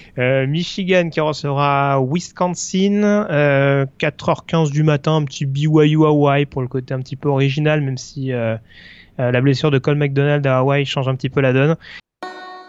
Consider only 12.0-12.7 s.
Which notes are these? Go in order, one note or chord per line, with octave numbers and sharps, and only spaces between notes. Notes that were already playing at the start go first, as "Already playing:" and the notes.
F#4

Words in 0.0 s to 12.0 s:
euh, Michigan qui recevra Wisconsin, euh, 4h15 du matin, un petit BYU Hawaii pour le côté un petit peu original, même si euh, la blessure de Cole McDonald à Hawaii change un petit peu la donne.